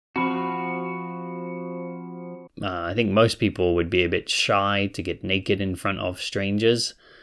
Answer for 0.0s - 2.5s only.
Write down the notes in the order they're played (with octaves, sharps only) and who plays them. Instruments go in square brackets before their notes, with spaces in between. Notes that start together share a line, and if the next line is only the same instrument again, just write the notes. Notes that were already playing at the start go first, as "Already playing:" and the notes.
[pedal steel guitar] F3 F#4 [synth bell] C4 B5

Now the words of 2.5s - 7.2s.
Uh, I think most people would be a bit shy to get naked in front of strangers.